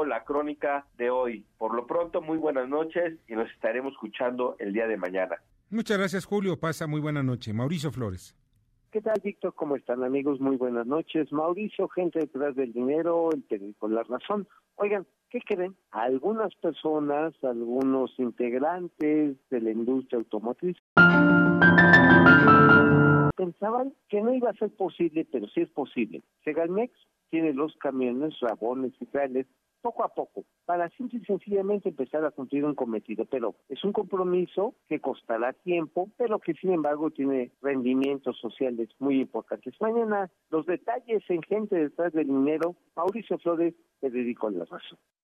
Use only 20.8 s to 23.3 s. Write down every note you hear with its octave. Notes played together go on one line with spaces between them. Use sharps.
F3 F6
D4
F3
F3
F3 G6
F3 A6
C3 A6
F3 G6
D3 F6
A3
E6
D3
F6
D3
D3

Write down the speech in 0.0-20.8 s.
La Crónica de hoy. Por lo pronto, muy buenas noches y nos estaremos escuchando el día de mañana. Muchas gracias, Julio. Pasa muy buena noche. Mauricio Flores. ¿Qué tal, Víctor? ¿Cómo están, amigos? Muy buenas noches. Mauricio, gente detrás del dinero, el periódico La Razón. Oigan, ¿qué creen? Algunas personas, algunos integrantes de la industria automotriz